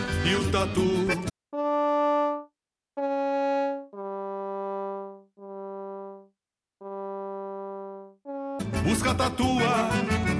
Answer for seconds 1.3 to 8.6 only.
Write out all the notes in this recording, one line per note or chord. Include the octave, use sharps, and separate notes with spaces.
D4
C#4
G3
G3
G3
C#4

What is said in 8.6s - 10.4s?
busca tatua.